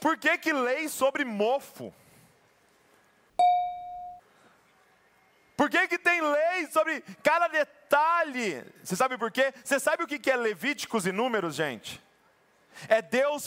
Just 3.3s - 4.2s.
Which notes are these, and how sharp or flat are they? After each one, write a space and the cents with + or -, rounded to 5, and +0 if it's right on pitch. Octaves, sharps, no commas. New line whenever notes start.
F5 +45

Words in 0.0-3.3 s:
por que, que lei sobre mofo?